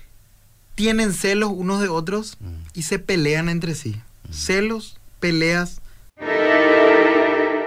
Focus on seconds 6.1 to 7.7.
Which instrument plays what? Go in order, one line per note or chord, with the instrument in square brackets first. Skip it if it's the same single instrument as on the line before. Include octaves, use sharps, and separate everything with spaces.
[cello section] D#4 E4 G4 A4 A#4 E5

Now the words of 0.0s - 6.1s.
Tienen celos unos de otros Mm. y se pelean entre sí. Celos, peleas